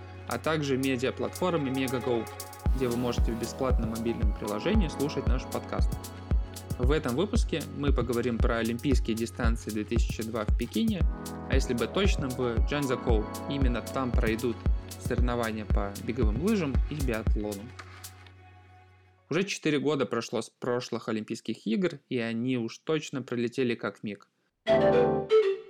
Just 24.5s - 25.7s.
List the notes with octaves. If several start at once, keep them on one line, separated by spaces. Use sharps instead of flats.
E2 D3 A3 C4 G4 E5
D5
B4
A4
G4